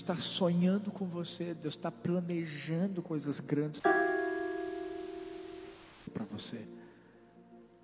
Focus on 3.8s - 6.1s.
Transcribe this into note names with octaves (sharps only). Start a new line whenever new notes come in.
E4 F#4 G4 F5 G#6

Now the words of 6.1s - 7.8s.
para você.